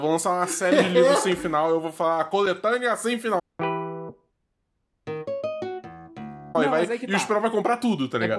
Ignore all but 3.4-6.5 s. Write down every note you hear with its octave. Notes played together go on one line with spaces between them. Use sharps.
E3 G4 B4
D#3
C#5
D#5
F#4
E2
D2